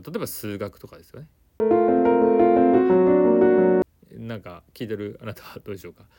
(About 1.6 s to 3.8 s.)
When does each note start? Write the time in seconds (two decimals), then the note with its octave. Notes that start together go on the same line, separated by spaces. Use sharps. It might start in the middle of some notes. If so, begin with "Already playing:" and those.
Already playing: A3 A#4
1.71 F4
1.88 C4
2.05 A#4
2.21 A3
2.39 F4
2.56 C4
2.74 F#4
2.90 F#3
3.07 D4
3.25 A#3
3.41 F#4
3.58 F#3